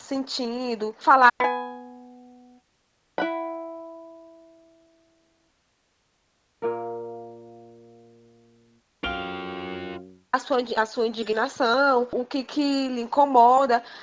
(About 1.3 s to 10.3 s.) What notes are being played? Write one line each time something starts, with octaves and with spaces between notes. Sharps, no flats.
B3 G#5
E4 F#5 B5
A#2 A#3 A#4
F#2 F4 F5 G5 D7 F7 G7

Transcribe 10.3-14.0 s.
a sua, a sua indignação, o que, que lhe incomoda.